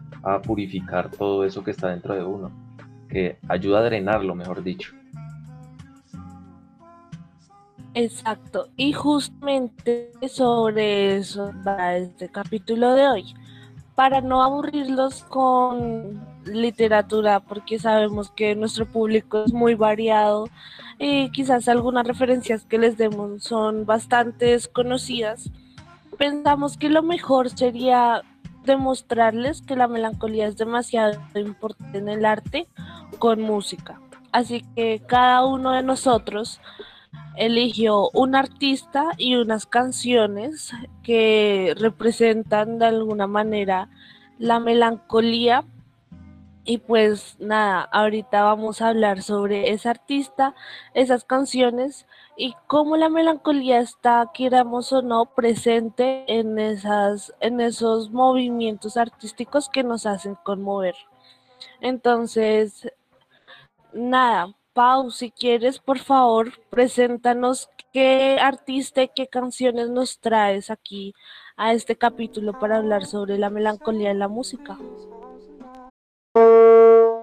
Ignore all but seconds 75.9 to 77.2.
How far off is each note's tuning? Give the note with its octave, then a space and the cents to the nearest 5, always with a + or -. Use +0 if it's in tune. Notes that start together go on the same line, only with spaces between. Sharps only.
A#3 -45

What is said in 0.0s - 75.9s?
a purificar todo eso que está dentro de uno, que ayuda a drenarlo, mejor dicho. Exacto, y justamente sobre eso va este capítulo de hoy, para no aburrirlos con literatura, porque sabemos que nuestro público es muy variado y quizás algunas referencias que les demos son bastante desconocidas. Pensamos que lo mejor sería demostrarles que la melancolía es demasiado importante en el arte con música. Así que cada uno de nosotros eligió un artista y unas canciones que representan de alguna manera la melancolía. Y pues nada, ahorita vamos a hablar sobre ese artista, esas canciones y cómo la melancolía está, queramos o no, presente en, esas, en esos movimientos artísticos que nos hacen conmover. Entonces, nada, Pau, si quieres, por favor, preséntanos qué artista y qué canciones nos traes aquí a este capítulo para hablar sobre la melancolía en la música.